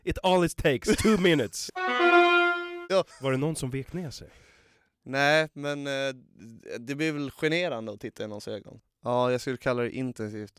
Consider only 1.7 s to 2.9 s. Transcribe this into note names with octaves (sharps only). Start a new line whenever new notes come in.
F#4
B3
F4
F4